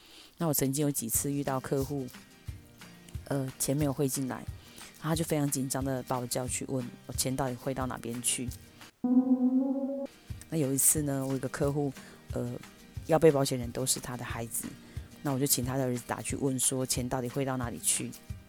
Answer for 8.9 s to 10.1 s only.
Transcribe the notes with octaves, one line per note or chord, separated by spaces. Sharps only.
B3
C4
B3
C4
B3
C4
C#4
C4
C#4
C#4